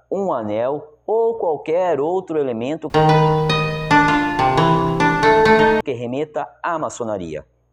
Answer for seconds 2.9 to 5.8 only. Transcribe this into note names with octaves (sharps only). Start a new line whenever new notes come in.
D#3
B4
D#5
D4
F4
C3
E3
D4
A3
A3
D#4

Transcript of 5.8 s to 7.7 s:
que remeta à maçonaria,